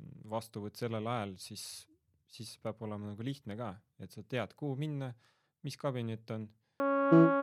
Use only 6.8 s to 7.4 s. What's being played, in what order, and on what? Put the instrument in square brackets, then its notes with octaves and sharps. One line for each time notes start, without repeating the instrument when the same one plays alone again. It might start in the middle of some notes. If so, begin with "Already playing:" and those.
Already playing: [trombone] C#4
[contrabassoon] E3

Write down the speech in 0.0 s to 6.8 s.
vastuvõtt sellel ajal, siis, siis peab olema nagu lihtne ka, et sa tead, kuhu minna, mis kabinet on